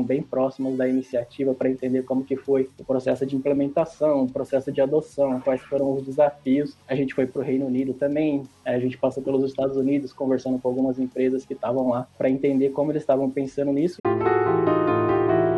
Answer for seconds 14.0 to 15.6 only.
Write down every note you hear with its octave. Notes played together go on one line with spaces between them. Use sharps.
A2 F4 G4
A4
F#4 G#4
E3 F4 G4
D#4 F4
A2 D#4 F4
F4 G4
E3 E4 F#4